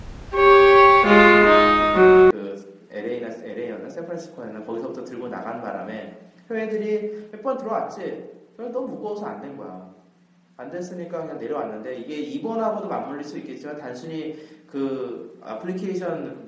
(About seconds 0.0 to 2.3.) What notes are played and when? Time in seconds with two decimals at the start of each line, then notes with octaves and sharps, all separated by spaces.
0.35 G4 C#5
1.07 G#3 F4
1.45 D#4
1.96 F#3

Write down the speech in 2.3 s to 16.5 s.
그 LA나 LA였나 샌프란시스코였나 거기서부터 들고 나간 바람에 해외들이 몇번 들어왔지. 그럼 너무 무거워서 안된 거야. 안 됐으니까 그냥 내려왔는데 이게 2번하고도 맞물릴 수 있겠지만 단순히 그 애플리케이션